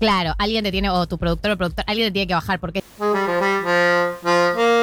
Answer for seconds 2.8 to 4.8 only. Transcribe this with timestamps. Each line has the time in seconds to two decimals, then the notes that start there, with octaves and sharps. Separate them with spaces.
3.00 G#3
3.14 G3
3.27 F3
3.41 G3
3.62 F3
4.25 F3
4.55 A#3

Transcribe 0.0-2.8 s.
Claro, alguien te tiene, o tu productor o productor, alguien te tiene que bajar, porque